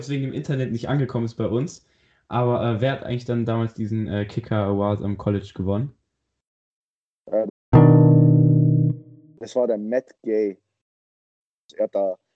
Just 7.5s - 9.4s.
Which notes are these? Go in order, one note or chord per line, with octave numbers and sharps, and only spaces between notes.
B2 D#3 D4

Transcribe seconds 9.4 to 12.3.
das war der Matt Gay. Er hat da